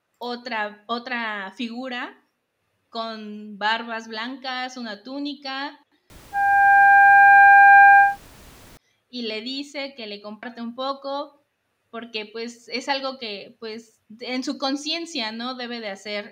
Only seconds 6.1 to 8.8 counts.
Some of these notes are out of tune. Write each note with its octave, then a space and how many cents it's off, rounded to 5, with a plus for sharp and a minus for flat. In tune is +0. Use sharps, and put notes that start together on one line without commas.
G5 +30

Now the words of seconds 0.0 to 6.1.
otra, otra figura con barbas blancas, una túnica,